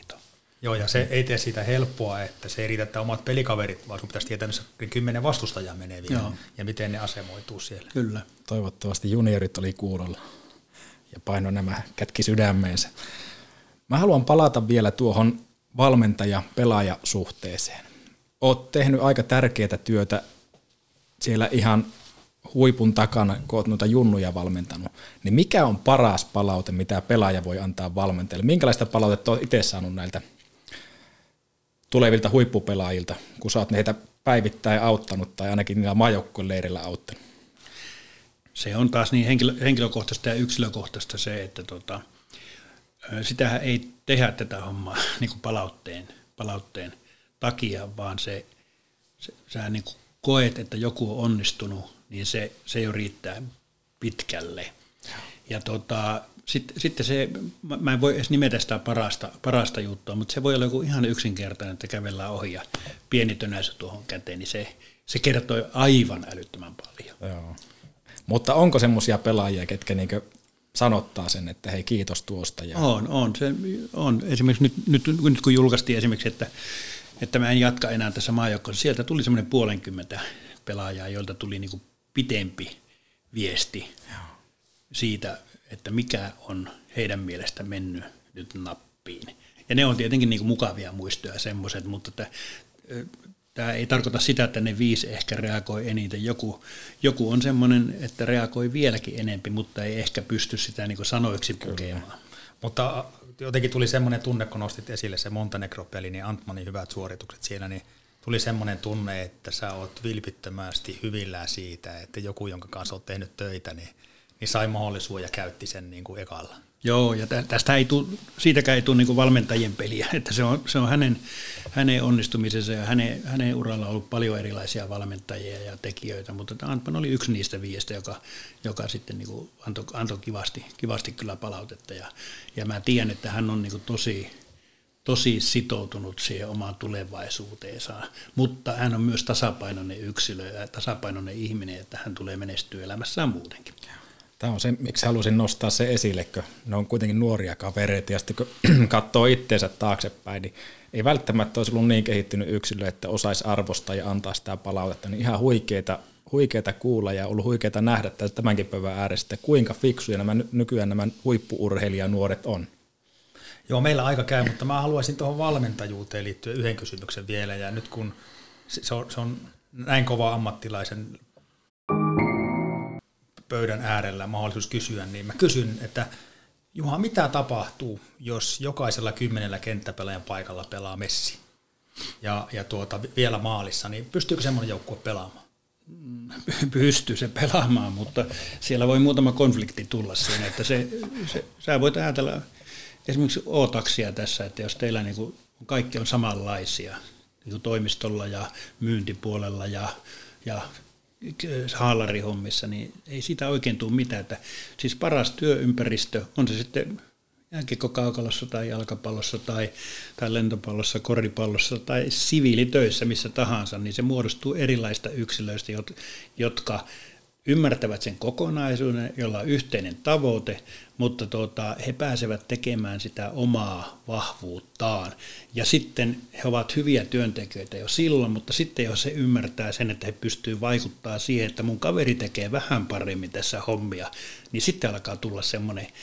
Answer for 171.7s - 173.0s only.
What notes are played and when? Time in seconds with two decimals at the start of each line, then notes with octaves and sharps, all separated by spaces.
171.89 D#3 G#3 D6
172.17 A1 B2 F4 A#5 C7 C#7